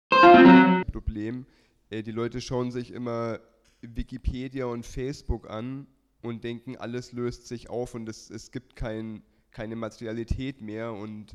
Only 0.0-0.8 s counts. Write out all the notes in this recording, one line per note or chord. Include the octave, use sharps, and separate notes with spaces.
C5
F4
C4
F#3